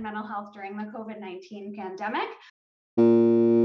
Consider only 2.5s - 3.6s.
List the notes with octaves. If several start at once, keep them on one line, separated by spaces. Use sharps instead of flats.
A#2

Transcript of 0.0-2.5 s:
mental health during the COVID 19 pandemic,